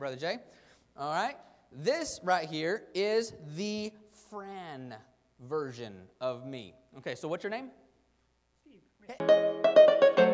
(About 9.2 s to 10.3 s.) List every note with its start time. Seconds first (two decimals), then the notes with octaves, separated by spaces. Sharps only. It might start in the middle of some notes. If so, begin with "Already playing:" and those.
Already playing: E3 G#3 C#4
9.29 D#5
9.64 E5
9.76 D#5
9.88 D5
10.02 C#5
10.17 F#3 A3 C5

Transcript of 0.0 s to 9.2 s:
Brother Jay? All right? This right here is the Fran version of me. Okay, so what's your name? Steve. Hey,